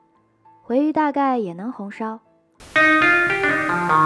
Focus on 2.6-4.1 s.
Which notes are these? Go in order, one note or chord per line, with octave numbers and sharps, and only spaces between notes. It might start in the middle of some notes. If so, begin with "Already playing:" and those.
D#4
F4
G4
D4
D#4
F3
D#3